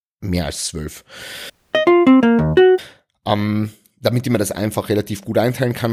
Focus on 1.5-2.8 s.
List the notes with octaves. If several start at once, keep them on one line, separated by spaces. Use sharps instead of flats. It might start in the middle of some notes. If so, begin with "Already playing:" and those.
D#5
F4
C4
A#3
D#2
F#4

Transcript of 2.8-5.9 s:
Ähm, damit ich mir das einfach relativ gut einteilen kann.